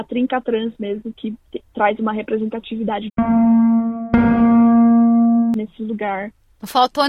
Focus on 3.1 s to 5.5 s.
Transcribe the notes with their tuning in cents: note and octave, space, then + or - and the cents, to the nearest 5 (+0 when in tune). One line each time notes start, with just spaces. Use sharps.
A#3 -35
A#3 -5